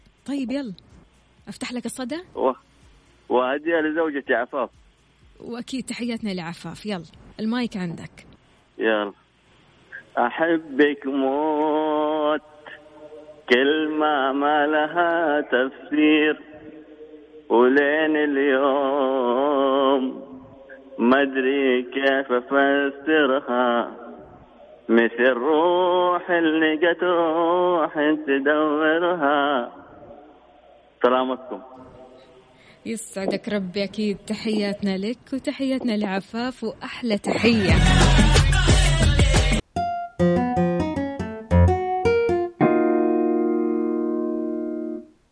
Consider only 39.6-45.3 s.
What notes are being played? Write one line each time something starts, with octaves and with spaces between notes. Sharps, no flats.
F5
F3
B3
F3
D#4
C#4
A3
F2
F#4
A#4
F4
A#3 D#4 F4 F#4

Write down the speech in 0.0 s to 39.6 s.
طيب يلا. أفتح لك الصدى؟ وهديها لزوجتي عفاف. وأكيد تحياتنا لعفاف. يلا المايك عندك. يلا. أحبك موت كلمة ما لها تفسير. ولين اليوم ما أدري كيف أفسرها. مثل روح اللي لقت روح تدورها. سلامتكم. يسعدك ربي أكيد. تحياتنا لك وتحياتنا لعفاف وأحلى تحية.